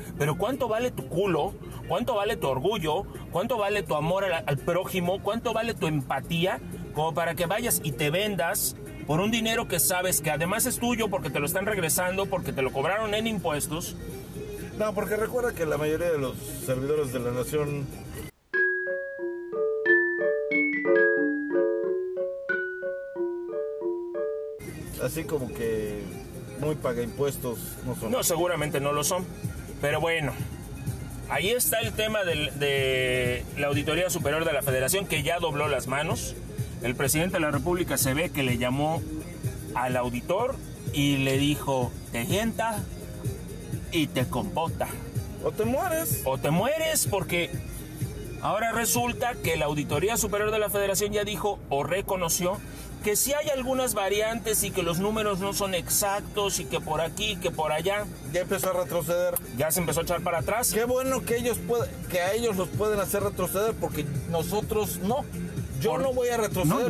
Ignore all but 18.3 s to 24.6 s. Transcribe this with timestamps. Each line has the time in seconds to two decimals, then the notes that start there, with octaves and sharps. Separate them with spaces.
18.53 F#4 G#6
18.87 C#5
19.19 F4
19.52 A4 D5
19.85 F4 A6
20.19 A4 D5
20.51 D4 C#7
20.73 B6
20.85 F4 A4 C#5
20.96 G#6
21.17 D4
21.50 F4 A4 C#5
21.83 F#4
22.17 C#5
22.49 F#4 F#6
22.82 C#5
23.16 F4
23.49 A4 D5
23.81 F4
24.15 A4 D5